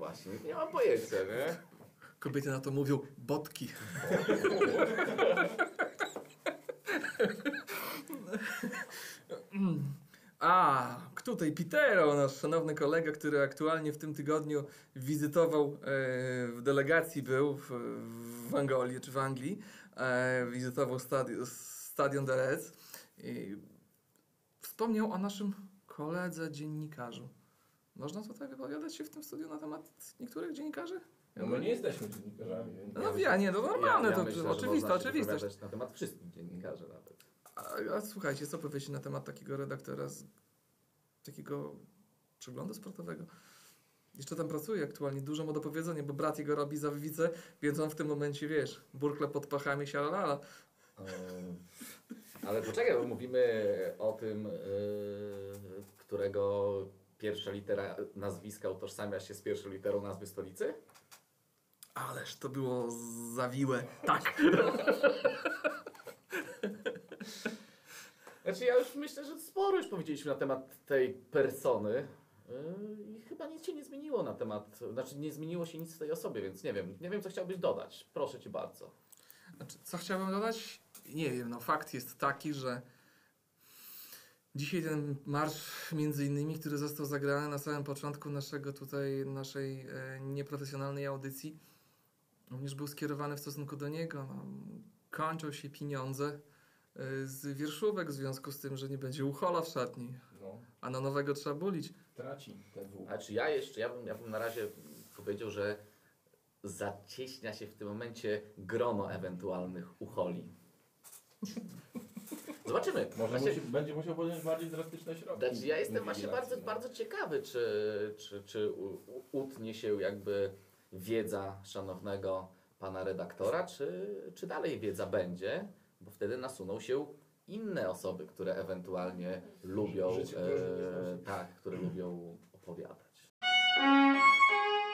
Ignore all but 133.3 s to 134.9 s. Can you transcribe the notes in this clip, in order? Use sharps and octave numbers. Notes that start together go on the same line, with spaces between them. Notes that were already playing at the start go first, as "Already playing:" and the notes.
F#5
C#4
C#6
G#4